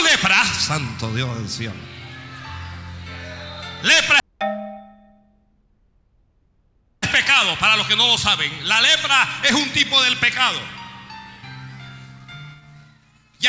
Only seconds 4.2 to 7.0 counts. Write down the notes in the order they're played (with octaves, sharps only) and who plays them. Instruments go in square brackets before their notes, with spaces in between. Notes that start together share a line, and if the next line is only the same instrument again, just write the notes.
[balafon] G#3 D#5 G5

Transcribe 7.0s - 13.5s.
es pecado, para los que no lo saben. La lepra es un tipo del pecado. Y